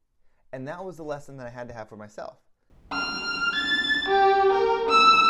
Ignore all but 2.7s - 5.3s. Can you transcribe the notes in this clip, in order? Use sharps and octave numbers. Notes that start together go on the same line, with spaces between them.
F6
A6
G4
A#4
E6